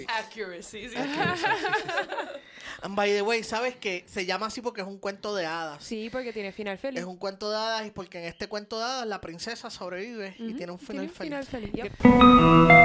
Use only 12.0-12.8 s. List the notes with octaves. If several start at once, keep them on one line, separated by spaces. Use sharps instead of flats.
B3
D#6
E3
F5